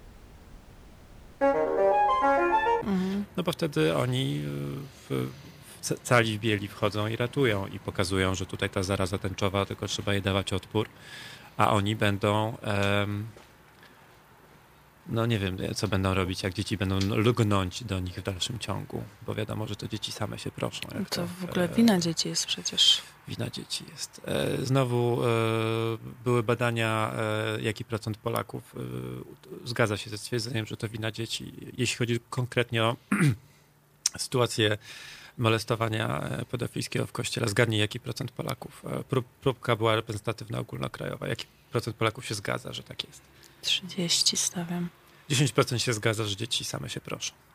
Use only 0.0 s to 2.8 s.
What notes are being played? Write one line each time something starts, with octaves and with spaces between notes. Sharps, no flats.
C#4
D#3
D#2
G3
G#5
C6
C#4
F4
A5
A#4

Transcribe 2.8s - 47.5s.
Mhm. No bo wtedy oni w, cali w bieli wchodzą i ratują i pokazują, że tutaj ta zaraza tęczowa, tylko trzeba jej dawać odpór, a oni będą um, no nie wiem, co będą robić, jak dzieci będą lgnąć do nich w dalszym ciągu, bo wiadomo, że to dzieci same się proszą. to, to w ogóle e, wina dzieci jest przecież. Wina dzieci jest. E, znowu e, były badania, jaki procent Polaków zgadza się ze stwierdzeniem, że to wina dzieci. Jeśli chodzi konkretnie o sytuację molestowania e, pedofilskiego w kościele. Zgadnij, jaki procent Polaków. E, próbka była reprezentatywna ogólnokrajowa. Jaki procent Polaków się zgadza, że tak jest? 30 stawiam. 10% się zgadza, że dzieci same się proszą.